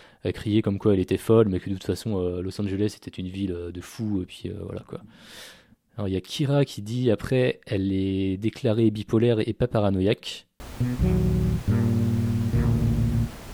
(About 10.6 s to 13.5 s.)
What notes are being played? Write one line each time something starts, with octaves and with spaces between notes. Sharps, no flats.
B2
A#1 D#2 F#3
G2 A#2
A1 D2 A#2